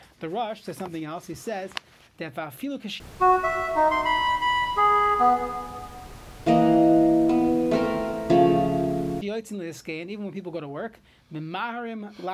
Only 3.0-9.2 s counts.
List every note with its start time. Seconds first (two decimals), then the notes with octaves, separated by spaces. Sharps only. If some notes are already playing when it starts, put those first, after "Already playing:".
3.21 F#4
3.44 E5
3.76 D#4
3.91 C6
4.05 B5
4.41 B5
4.77 G#4
5.20 B3
6.46 E3 A#3 D#5 F#5
7.29 B3
7.71 A3 C4 A#4
8.30 C#3 F3 A3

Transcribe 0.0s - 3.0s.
The Rush says something else. He says that